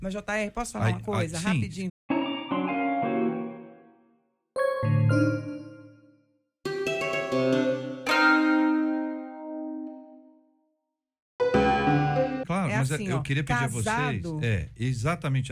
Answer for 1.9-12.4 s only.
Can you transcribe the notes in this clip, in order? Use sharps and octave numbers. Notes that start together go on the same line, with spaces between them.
C#4 D4 E4 C#5 A#5
A#5 D6
F#3 C#4 D4 C6
C#4 A#4 F5 G#5
E3 A#3 F#4 G4 C#5
C5 C#5 C#6 G#6
A2 D3
D4 D#4 C5 F6
G4
E5
C#5
C#5
C3
D4
C4 D#4 F6
B4
C#2
D3
C4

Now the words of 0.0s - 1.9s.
Mas, JR, posso falar aí, uma coisa, aí, sim, rapidinho?